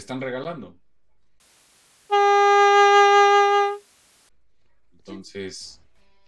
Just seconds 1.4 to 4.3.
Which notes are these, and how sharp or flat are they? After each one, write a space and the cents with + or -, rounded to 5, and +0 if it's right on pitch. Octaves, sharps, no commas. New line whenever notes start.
G#4 -45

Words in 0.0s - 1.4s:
están regalando.